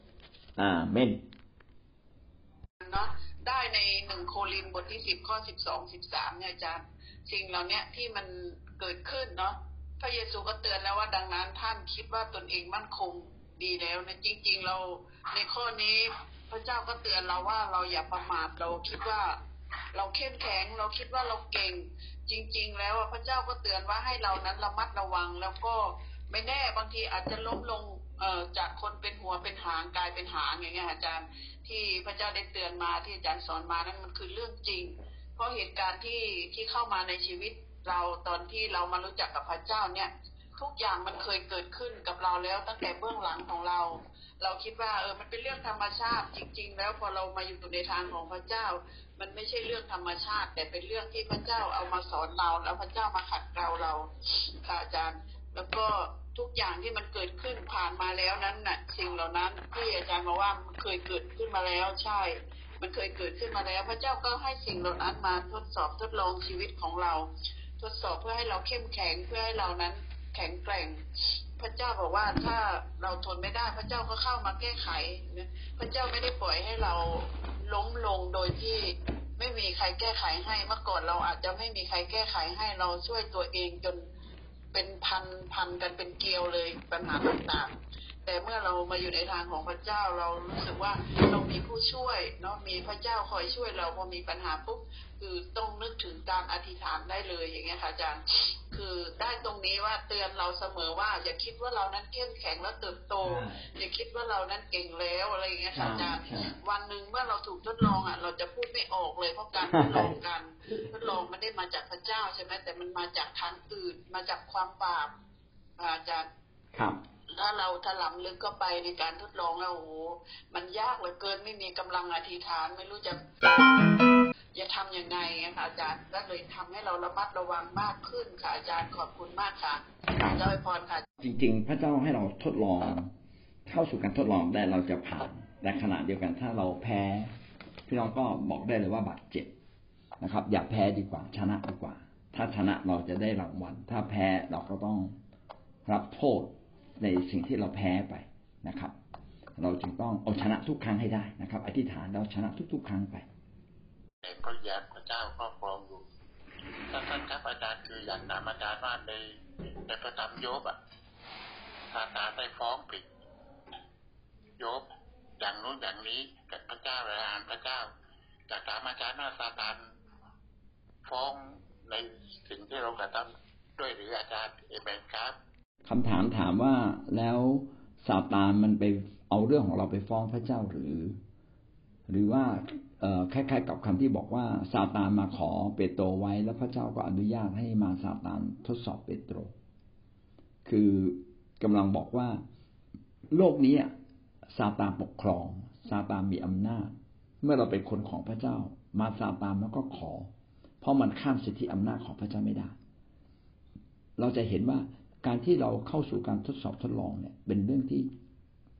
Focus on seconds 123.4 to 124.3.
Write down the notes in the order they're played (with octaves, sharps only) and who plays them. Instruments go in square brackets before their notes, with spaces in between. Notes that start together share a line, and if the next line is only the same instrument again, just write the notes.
[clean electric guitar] A#4 C5 C#5 F#5 G#5 B5
C4 A#4 C6
E3 G#3
B3 B4 E5